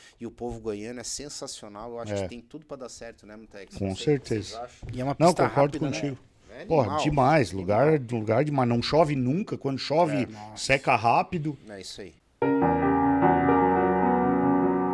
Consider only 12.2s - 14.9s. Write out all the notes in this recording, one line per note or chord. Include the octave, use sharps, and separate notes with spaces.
C#3 A#4
E2
C#3 G4
C#3
E2 F#4
C#3
A#4
F#3
F#4
F#3
B3
C#3
C#3
F#3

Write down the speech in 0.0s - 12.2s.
e o povo goiano é sensacional, eu acho É. que tem tudo para dar certo, né, Mutex? Com Não certeza. E é uma Não, pista concordo rápida, contigo. É Porra, animal. demais. Lugar, lugar demais. Não chove nunca. Quando chove, seca rápido. É isso aí.